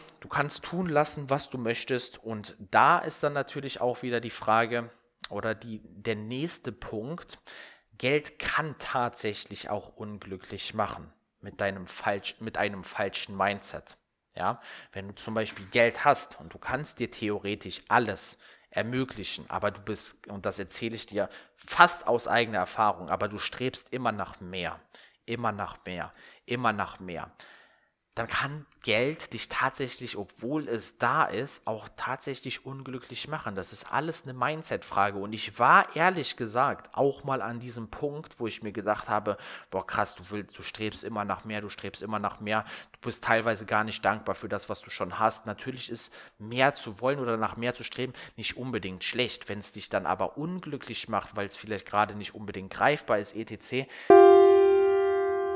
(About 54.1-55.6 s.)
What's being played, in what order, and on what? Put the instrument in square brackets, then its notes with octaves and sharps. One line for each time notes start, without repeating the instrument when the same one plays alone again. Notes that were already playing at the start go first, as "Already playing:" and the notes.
Already playing: [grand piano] F4 G4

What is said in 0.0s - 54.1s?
du kannst tun lassen, was du möchtest. Und da ist dann natürlich auch wieder die Frage oder die, der nächste Punkt. Geld kann tatsächlich auch unglücklich machen mit deinem falsch, mit einem falschen Mindset. Ja, wenn du zum Beispiel Geld hast und du kannst dir theoretisch alles ermöglichen, aber du bist, und das erzähle ich dir fast aus eigener Erfahrung, aber du strebst immer nach mehr, immer nach mehr, immer nach mehr dann kann Geld dich tatsächlich, obwohl es da ist, auch tatsächlich unglücklich machen. Das ist alles eine Mindset-Frage. Und ich war ehrlich gesagt auch mal an diesem Punkt, wo ich mir gedacht habe, boah krass, du willst, du strebst immer nach mehr, du strebst immer nach mehr. Du bist teilweise gar nicht dankbar für das, was du schon hast. Natürlich ist mehr zu wollen oder nach mehr zu streben nicht unbedingt schlecht. Wenn es dich dann aber unglücklich macht, weil es vielleicht gerade nicht unbedingt greifbar ist, etc.,